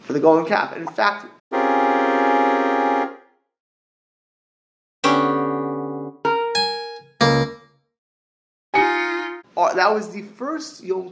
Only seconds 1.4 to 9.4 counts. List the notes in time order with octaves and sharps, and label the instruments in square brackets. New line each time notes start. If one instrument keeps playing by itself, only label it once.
[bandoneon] C4 C#4 F4 G4 G#4 A#4
[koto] D3 B3 C#4 G4
[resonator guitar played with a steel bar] A#4
[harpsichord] G#5
[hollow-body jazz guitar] C#2 [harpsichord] A#3
[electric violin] D#4 F4 [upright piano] G#5 C#7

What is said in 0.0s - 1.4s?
for the golden calf. And in fact,